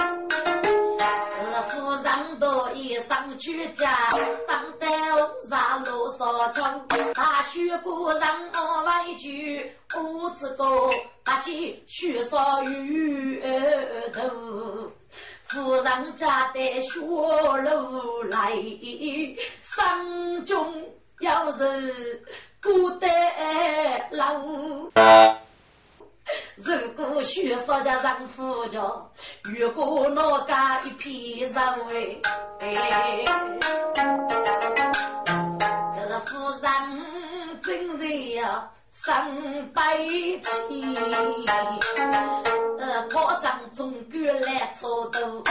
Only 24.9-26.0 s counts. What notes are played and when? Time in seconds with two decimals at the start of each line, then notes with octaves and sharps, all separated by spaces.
24.96 A2 A3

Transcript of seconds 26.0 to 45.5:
如果许少家丈夫家，如果哪家一片肉哎，这是夫人真是呀。三百七，呃，破帐中官来操刀，